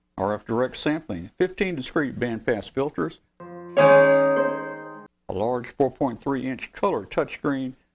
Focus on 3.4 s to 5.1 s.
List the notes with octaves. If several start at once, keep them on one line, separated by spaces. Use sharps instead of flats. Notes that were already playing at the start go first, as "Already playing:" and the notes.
Already playing: F2 F3 C5
D#3 G#3 C#4 D#4 C#5
C5